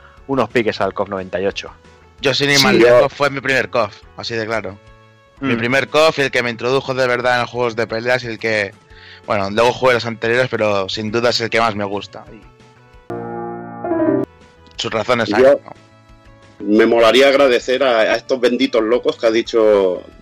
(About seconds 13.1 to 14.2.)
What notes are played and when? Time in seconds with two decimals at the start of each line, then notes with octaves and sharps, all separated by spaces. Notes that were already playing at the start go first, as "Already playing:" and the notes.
Already playing: A#1 A#2
13.84 F4
13.91 E4
13.99 D#4
14.06 C3 D4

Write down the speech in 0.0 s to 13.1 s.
unos piques al COF 98. Yo sin ir más fue mi primer COF, así de claro. Mi mm. primer COF y el que me introdujo de verdad en los juegos de peleas y el que, bueno, luego jugué los anteriores, pero sin duda es el que más me gusta. Y